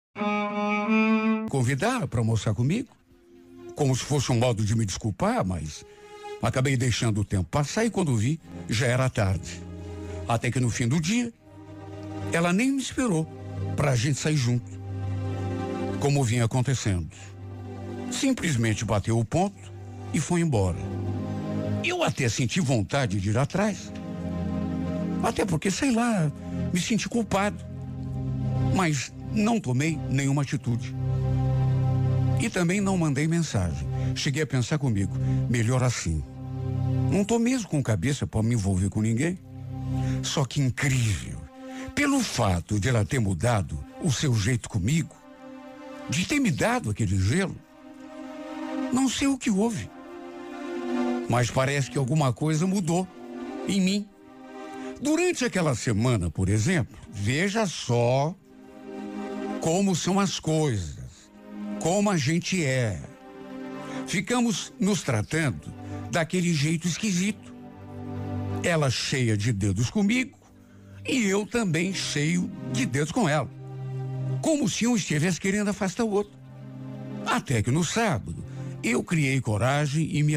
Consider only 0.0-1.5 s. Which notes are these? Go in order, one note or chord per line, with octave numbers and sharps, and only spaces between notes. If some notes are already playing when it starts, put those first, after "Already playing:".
G#3
G#3
A3